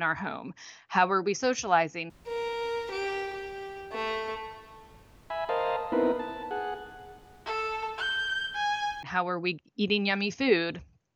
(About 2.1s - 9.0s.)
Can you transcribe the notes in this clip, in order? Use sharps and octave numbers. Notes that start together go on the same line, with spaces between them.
A#4
G4
G4
A3
E5 G#5 B5
A#4 C5 D#5 F5 A5
B3 C4 D#4 E4 A#4 B4
A5
G#4 F#5
A4
G6
G#5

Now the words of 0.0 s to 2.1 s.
our home? How are we socializing?